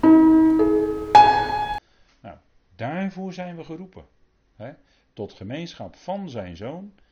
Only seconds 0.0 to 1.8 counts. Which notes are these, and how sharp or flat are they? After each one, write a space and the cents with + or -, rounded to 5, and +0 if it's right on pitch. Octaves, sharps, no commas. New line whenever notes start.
D#4 +45
G#4 +30
G#5 +10